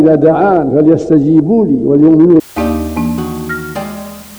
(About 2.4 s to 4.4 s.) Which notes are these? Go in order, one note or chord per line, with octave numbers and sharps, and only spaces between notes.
D#2 A#3 D4 D#4 G4 D5
E3 A#3 D4
D#3 F#4
F6 A#6
G#3 D5 G5